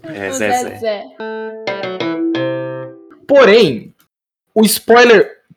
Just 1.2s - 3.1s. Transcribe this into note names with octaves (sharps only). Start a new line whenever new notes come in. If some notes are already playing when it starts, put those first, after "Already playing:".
Already playing: A3
G3
F#3
E3
C3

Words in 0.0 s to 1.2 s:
É. Zezé.